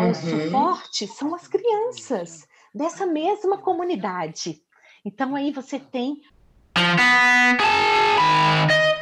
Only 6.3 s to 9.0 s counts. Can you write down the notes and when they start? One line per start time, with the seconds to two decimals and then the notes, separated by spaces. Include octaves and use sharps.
6.77 F3
6.99 B3
7.60 G#4 A5
8.18 D#3 B5
8.70 D#5